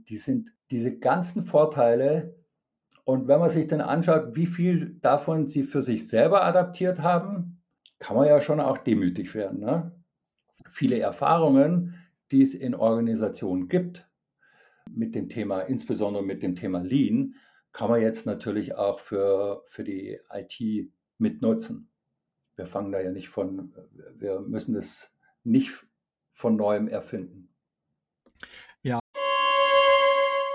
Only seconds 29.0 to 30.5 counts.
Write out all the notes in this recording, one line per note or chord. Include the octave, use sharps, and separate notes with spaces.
C#5 C6